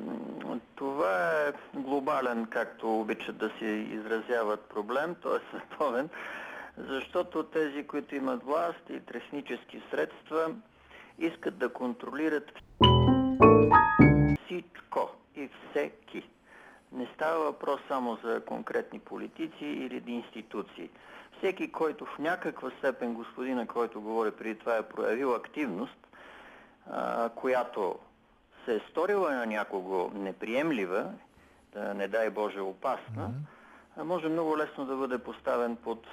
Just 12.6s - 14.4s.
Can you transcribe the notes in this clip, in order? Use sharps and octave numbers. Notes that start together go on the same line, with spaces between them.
E1 B5 F#7
C4
A1 A#3 D4 A4 C#6 D#7
A5 A#5 D#6 G#6
C#2 D3 C#7